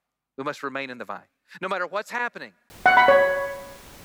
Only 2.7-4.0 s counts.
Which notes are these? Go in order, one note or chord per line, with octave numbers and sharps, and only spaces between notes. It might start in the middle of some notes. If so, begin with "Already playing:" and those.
F#5
B5
C#5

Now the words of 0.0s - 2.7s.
We must remain in the vine. No matter what's happening